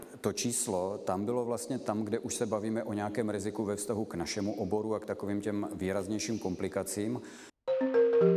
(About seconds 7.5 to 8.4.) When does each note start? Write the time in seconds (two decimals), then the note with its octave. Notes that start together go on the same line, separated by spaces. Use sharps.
7.68 C5
7.81 C4
7.94 A#4
8.13 A#4
8.21 F3 G4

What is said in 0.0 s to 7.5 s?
to číslo, tam bylo vlastně tam, kde už se bavíme o nějakém riziku ve vztahu k našemu oboru a k takovým těm výraznějším komplikacím.